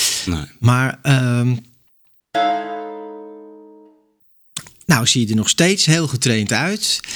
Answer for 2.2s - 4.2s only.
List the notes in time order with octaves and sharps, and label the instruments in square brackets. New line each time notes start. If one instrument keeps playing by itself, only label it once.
[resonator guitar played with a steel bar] G#3 D#4 E4 A4 C#5 F5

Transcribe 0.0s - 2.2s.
Nee. Maar ehm,